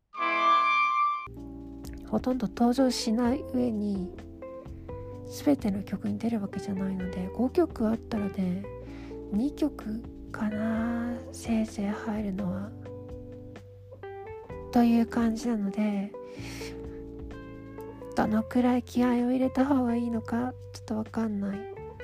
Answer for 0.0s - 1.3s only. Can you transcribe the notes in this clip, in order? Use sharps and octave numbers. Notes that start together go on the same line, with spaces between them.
G#3 B3 E4 C6 D6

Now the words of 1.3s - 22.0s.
ほとんど登場しない上に 全ての曲に出るわけじゃないので5曲あったらで 2曲かなせいぜい入るのは という感じなのでどのくらい気合を入れた方がいいのかちょっと分かんない。